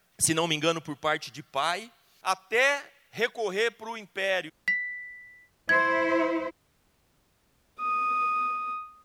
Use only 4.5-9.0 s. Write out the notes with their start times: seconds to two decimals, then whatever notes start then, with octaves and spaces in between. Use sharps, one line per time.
4.68 B6
5.69 E4 C5 G#6
7.81 D#6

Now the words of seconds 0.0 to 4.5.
se não me engano, por parte de pai, até recorrer para o império.